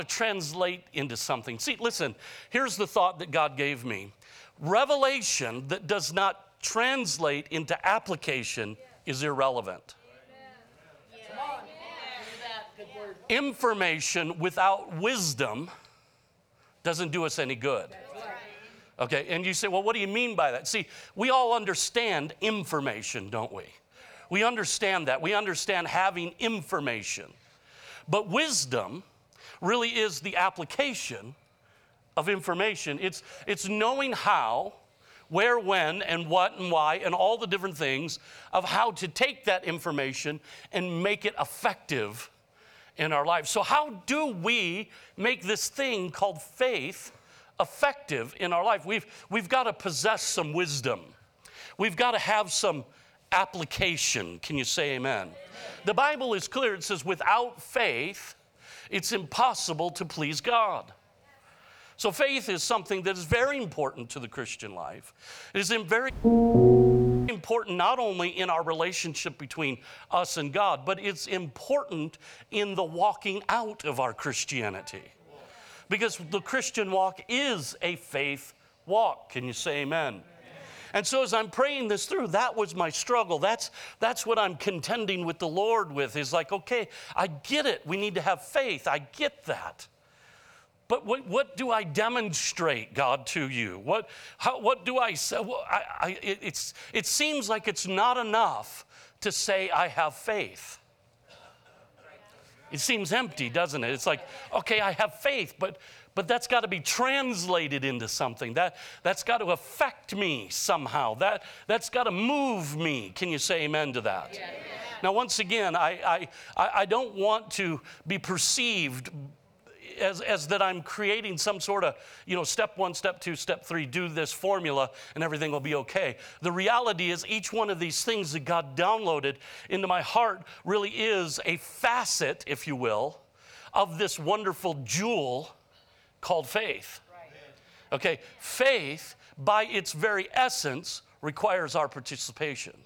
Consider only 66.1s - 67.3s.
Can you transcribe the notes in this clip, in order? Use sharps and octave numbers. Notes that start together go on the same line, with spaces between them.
A#3
B2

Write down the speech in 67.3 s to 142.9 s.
important not only in our relationship between us and God, but it's important in the walking out of our Christianity. Because the Christian walk is a faith walk. Can you say amen? And so as I'm praying this through, that was my struggle. That's, that's what I'm contending with the Lord with is like, okay, I get it. We need to have faith. I get that. but what, what do I demonstrate, God, to you? What, how, what do I say? Well, I, I, it's, it seems like it's not enough to say I have faith. It seems empty, doesn't it? It's like, okay, I have faith, but but that's got to be translated into something. That, that's got to affect me somehow. That, that's got to move me. Can you say amen to that? Yeah. Now, once again, I, I, I don't want to be perceived as, as that I'm creating some sort of, you know, step one, step two, step three, do this formula and everything will be okay. The reality is, each one of these things that God downloaded into my heart really is a facet, if you will, of this wonderful jewel called faith. Okay, faith, by its very essence, requires our participation.